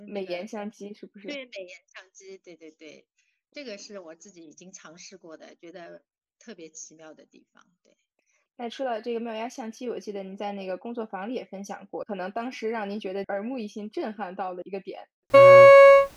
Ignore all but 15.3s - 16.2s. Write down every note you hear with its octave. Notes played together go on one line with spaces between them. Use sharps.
B2 C#5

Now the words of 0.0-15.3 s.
美颜相机是不是？对，美颜相机，对对对，这个是我自己已经尝试过的，觉得特别奇妙的地方。对。那说到这个妙压相机，我记得您在那个工作坊里也分享过，可能当时让您觉得耳目一新、震撼到的一个点。